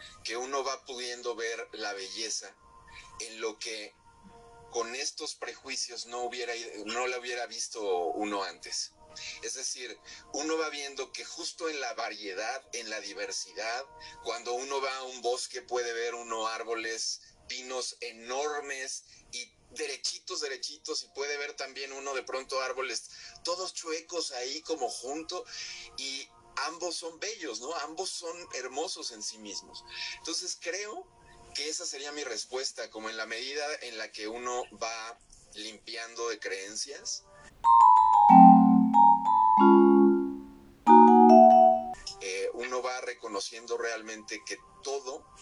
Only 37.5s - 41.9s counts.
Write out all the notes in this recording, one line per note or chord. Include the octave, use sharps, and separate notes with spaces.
A#5 C6
A5 B5
A5 B5
G#5 A#5
F#3 A3 C4 G5 A5
G#5 A#5
A5 B5
G#3 C#4 F4
A#3 D#4 F#4 G#5 A#5
F#5 G#5
E5 F#5
E5 F#5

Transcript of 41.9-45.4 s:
eh, uno va reconociendo realmente que todo,